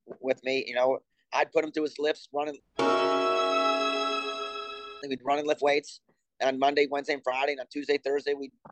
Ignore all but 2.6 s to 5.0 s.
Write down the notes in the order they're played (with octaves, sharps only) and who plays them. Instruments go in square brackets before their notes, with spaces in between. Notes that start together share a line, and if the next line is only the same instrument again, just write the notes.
[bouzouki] C#4 [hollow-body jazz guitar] D#4 F#4 A#4 [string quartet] G#4 E6 G#6 [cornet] E5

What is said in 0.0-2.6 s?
with me. You know, I'd put him through his lifts, running.